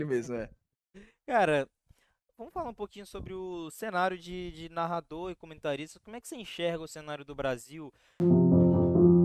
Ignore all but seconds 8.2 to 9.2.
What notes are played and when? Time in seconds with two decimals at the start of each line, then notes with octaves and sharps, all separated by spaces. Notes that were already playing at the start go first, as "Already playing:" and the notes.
Already playing: F3
8.30 C3
8.51 F2
8.73 F2
8.95 F3